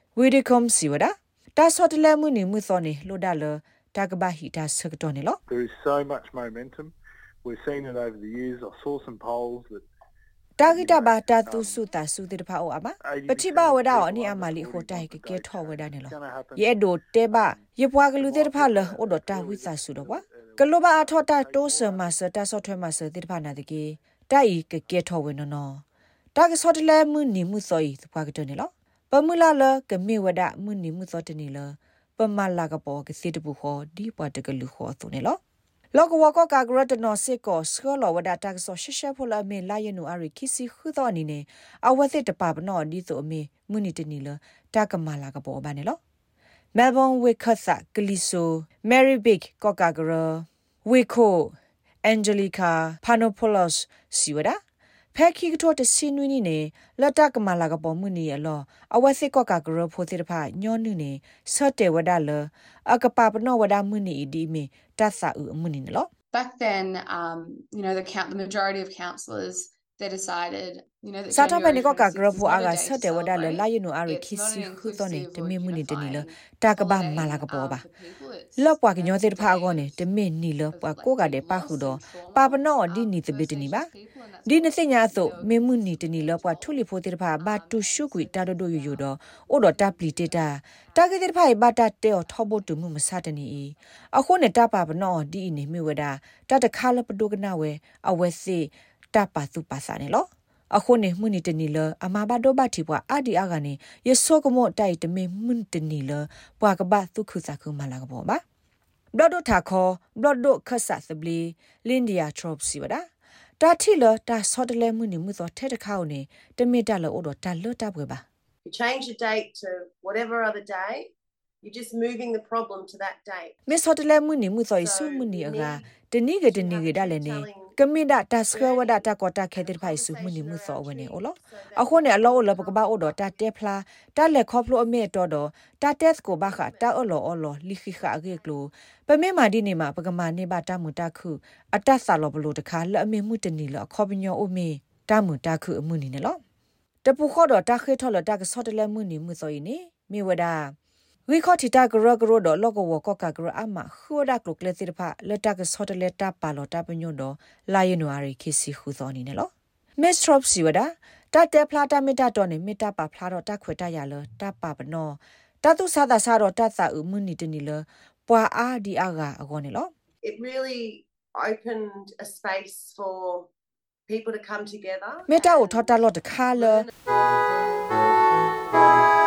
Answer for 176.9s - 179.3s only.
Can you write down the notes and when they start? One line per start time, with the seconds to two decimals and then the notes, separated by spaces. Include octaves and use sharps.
177.07 B2 G#4 B4
177.48 F#3
177.89 A2 F#4 A4
178.31 E3
178.73 B2 E4 G#4